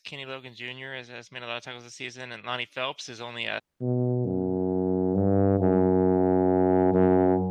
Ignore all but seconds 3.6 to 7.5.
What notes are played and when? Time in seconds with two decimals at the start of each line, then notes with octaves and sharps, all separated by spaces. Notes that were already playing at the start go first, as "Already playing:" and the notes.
3.81 B2
4.26 F#2
5.15 G2
5.60 F#2
6.94 F#2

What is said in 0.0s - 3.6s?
Kenny Logan Jr. has, has made a lot of tackles this season, and Lonnie Phelps is only a